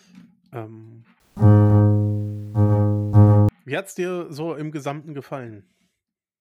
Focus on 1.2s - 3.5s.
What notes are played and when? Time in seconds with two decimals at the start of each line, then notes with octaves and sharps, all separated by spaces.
1.39 G#2
2.56 G#2
3.14 G#2